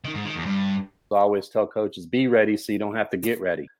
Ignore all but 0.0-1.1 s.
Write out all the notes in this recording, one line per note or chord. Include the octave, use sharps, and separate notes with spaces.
D#3
G#2
D#3
E2
G2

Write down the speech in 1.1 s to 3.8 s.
I always tell coaches, be ready so you don't have to get ready.